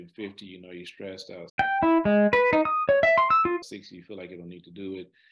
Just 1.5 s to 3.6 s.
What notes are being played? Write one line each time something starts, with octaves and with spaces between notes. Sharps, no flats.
G5
E4
G#3
B4
D#4
D#6
C#5
E5
C6
E6
F4